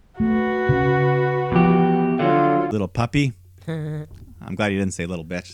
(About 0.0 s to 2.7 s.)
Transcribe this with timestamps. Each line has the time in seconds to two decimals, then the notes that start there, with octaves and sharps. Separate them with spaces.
0.20 A3 F#4 B4
0.69 C#3
1.52 E2 F3 G4
2.19 D3 F#3 F4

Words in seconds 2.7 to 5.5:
little puppy. I'm glad you didn't say little bitch.